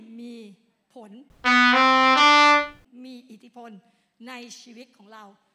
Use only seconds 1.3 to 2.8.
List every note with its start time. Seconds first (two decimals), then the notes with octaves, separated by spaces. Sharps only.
1.45 B3
1.73 C4
2.16 D4